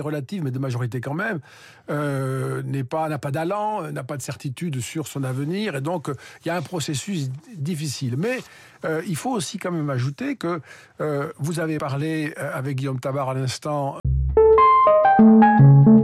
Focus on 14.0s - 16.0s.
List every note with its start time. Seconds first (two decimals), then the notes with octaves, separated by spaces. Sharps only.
14.05 C2
14.37 A4
14.58 C6
14.87 D#5
15.05 G5
15.19 A3
15.42 G#5
15.59 C#3
15.87 A3